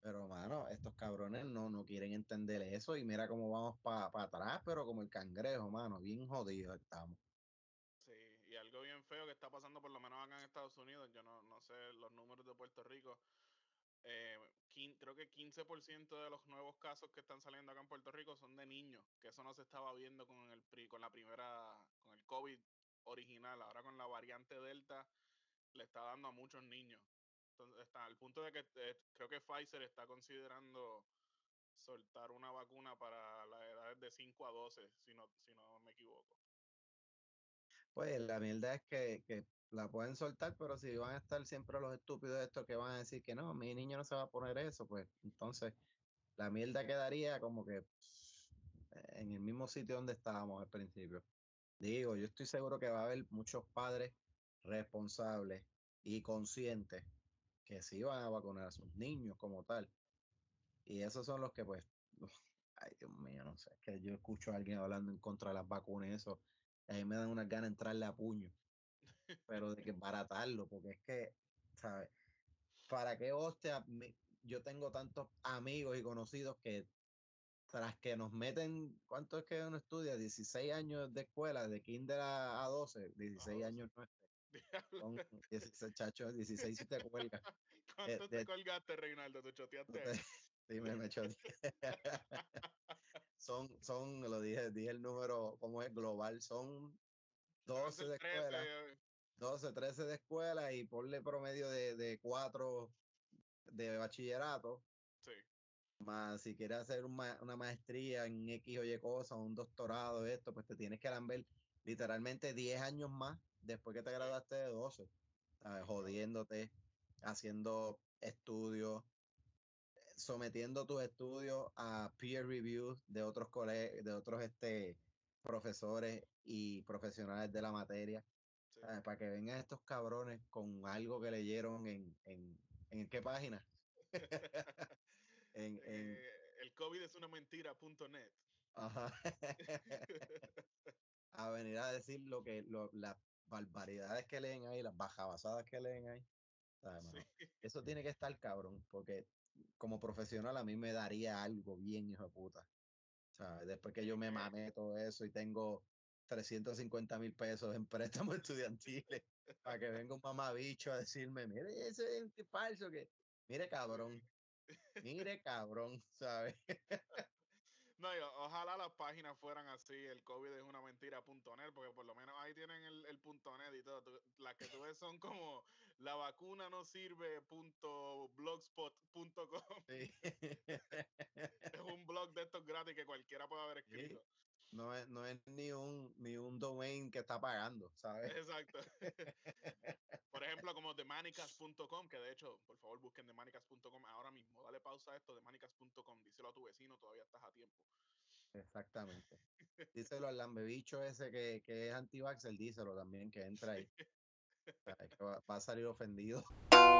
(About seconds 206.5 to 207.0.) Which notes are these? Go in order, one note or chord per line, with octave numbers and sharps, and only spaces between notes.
B2 F4